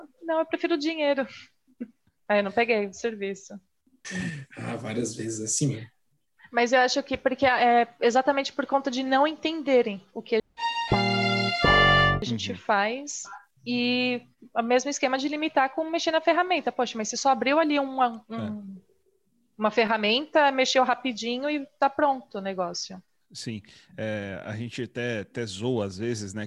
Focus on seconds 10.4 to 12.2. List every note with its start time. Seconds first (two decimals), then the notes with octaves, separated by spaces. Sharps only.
10.59 A#5
10.92 A#2 G3 F5
11.64 F#1 C#3 D5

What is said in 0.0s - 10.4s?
Não, eu prefiro o dinheiro. Aí eu não peguei o serviço. Ah, várias vezes assim. Mas eu acho que porque é exatamente por conta de não entenderem o que a